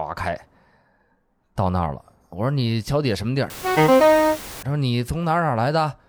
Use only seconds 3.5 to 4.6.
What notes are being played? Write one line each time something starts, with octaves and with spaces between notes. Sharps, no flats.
F#4
D#3
C4
D#4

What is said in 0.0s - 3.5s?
开，到那儿了。我说你桥底下什么地儿？